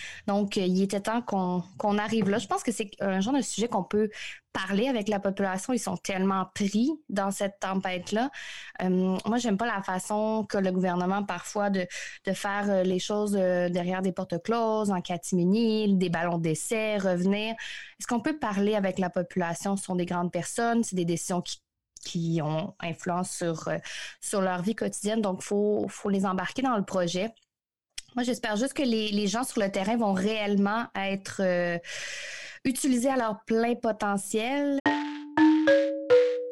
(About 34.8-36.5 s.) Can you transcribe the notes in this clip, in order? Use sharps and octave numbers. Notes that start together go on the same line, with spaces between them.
D4
D#4
C#5
B4